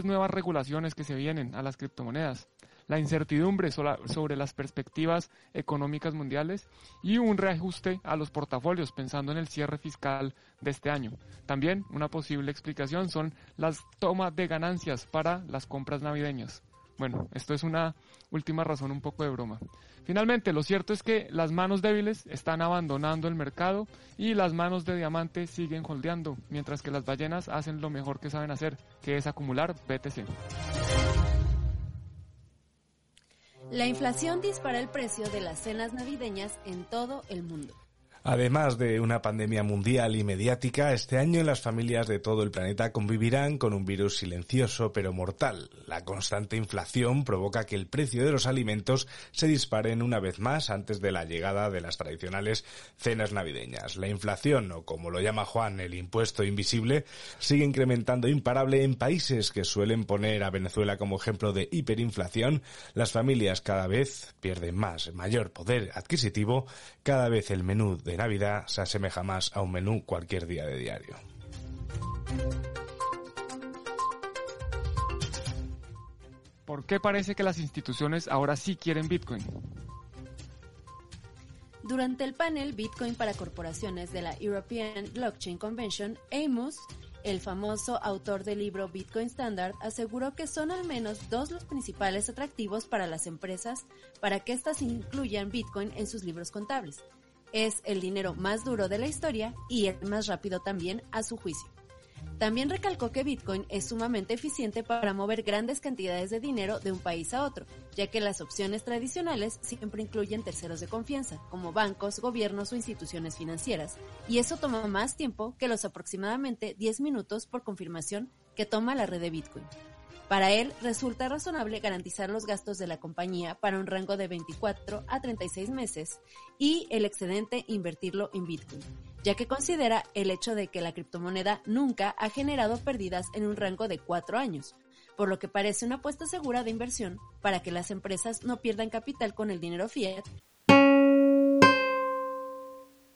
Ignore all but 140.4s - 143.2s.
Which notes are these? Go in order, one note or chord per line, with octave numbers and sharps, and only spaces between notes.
C#4
C5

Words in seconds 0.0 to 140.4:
nuevas regulaciones que se vienen a las criptomonedas, la incertidumbre sobre las perspectivas económicas mundiales y un reajuste a los portafolios pensando en el cierre fiscal de este año. También una posible explicación son las tomas de ganancias para las compras navideñas. Bueno, esto es una última razón un poco de broma. Finalmente, lo cierto es que las manos débiles están abandonando el mercado y las manos de diamante siguen holdeando, mientras que las ballenas hacen lo mejor que saben hacer, que es acumular BTC. La inflación dispara el precio de las cenas navideñas en todo el mundo. Además de una pandemia mundial y mediática, este año las familias de todo el planeta convivirán con un virus silencioso pero mortal. La constante inflación provoca que el precio de los alimentos se disparen una vez más antes de la llegada de las tradicionales cenas navideñas. La inflación, o como lo llama Juan, el impuesto invisible, sigue incrementando imparable en países que suelen poner a Venezuela como ejemplo de hiperinflación. Las familias cada vez pierden más, mayor poder adquisitivo, cada vez el menú de Navidad se asemeja más a un menú cualquier día de diario. ¿Por qué parece que las instituciones ahora sí quieren Bitcoin? Durante el panel Bitcoin para corporaciones de la European Blockchain Convention, Amos, el famoso autor del libro Bitcoin Standard, aseguró que son al menos dos los principales atractivos para las empresas para que éstas incluyan Bitcoin en sus libros contables. Es el dinero más duro de la historia y el más rápido también a su juicio. También recalcó que Bitcoin es sumamente eficiente para mover grandes cantidades de dinero de un país a otro, ya que las opciones tradicionales siempre incluyen terceros de confianza, como bancos, gobiernos o instituciones financieras, y eso toma más tiempo que los aproximadamente 10 minutos por confirmación que toma la red de Bitcoin. Para él, resulta razonable garantizar los gastos de la compañía para un rango de 24 a 36 meses y el excedente invertirlo en Bitcoin, ya que considera el hecho de que la criptomoneda nunca ha generado pérdidas en un rango de 4 años, por lo que parece una apuesta segura de inversión para que las empresas no pierdan capital con el dinero fiat,